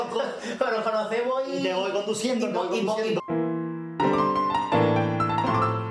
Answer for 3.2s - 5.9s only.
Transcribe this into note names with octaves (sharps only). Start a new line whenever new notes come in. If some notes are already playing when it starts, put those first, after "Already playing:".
Already playing: C6
E3 A#3 E4
D3 G3 C4 A#5
D6
C6
C6
A5
A#5
A2 E3 A#3 D4 A5
G5
E6
A5
A#5
A2 F3 C4 C6
D6
E6